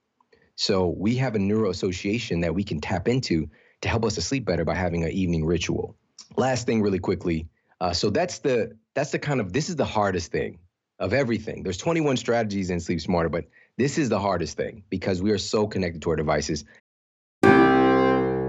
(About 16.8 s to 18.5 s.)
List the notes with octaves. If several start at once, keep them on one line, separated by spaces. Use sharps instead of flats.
C2 C4 G4